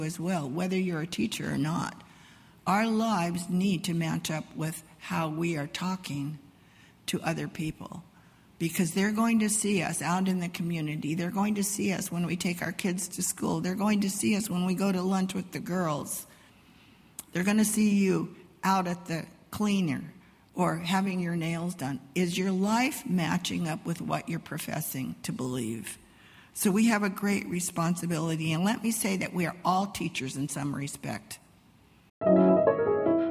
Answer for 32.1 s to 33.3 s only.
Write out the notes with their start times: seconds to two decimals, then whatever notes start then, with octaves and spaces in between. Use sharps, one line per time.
32.21 E5
32.26 F#3 C#4 E4 D#5
32.36 E5
32.48 E5
32.57 D#5
32.67 C#5
32.78 A#4
32.86 G#4
33.06 E4